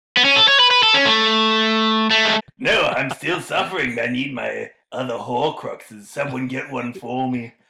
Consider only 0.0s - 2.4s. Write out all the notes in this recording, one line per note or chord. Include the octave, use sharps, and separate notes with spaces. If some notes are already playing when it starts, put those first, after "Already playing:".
B3
C#4
A4
C#5
B4
B4
A4
C#4
A3
A3
G#3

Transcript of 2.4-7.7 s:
no, I'm still suffering. I need my other Horcruxes. Someone get one for me.